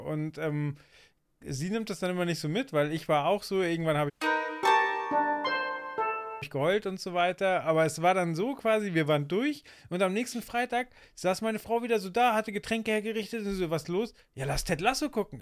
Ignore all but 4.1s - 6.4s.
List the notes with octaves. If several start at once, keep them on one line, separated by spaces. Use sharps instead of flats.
D#4 A#4 B4
G4 A#4 A5 C#6
D4
C5 C6
A4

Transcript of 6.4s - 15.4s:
ich geheult und so weiter. Aber es war dann so quasi, wir waren durch und am nächsten Freitag saß meine Frau wieder so da, hatte Getränke hergerichtet und so, was los? Ja, lass Ted Lasso gucken.